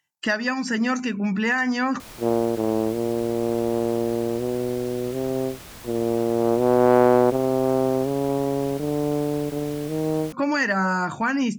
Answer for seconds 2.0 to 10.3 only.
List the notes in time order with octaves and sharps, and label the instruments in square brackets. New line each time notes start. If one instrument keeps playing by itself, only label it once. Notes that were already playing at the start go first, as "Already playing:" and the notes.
[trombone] A#2
A2
A#2
B2
C3
A#2
B2
C3
C#3
D3
D3
D#3